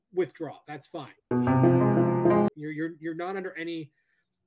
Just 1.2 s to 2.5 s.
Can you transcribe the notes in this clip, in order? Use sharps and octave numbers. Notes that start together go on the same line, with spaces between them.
B2
C3
F3
G#3
F3
F3
G#3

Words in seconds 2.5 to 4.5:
You're you're you're not under any